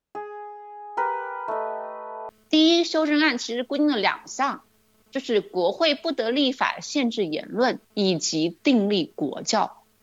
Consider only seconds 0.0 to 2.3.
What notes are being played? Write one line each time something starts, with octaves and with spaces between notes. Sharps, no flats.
G#4
G4 A#4 B4
A3 D#5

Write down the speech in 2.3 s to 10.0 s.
第一修正案其实规定了两项，就是国会不得立法限制言论，以及订立国教，